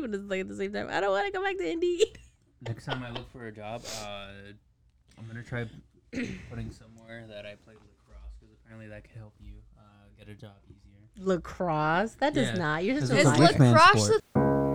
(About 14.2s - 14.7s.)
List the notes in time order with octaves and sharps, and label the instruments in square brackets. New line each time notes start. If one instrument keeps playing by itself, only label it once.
[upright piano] C#2